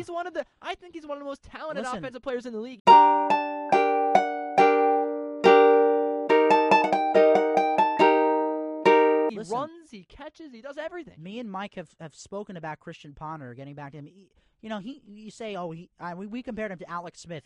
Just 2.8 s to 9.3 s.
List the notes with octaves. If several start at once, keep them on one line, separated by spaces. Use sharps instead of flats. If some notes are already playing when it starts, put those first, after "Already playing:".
D4 G4 A#4 A#5
A5
D4 G4 A#4 G5
F#5
D4 G4 A#4 G5
D4 G4 A#4
D#4 G4 A#4
A5
A5
F#5
G5
D#4 G4 A#4 D#5
F#5
G5
A5
D#4 G4 A#4 A#5
D#4 G4 A#4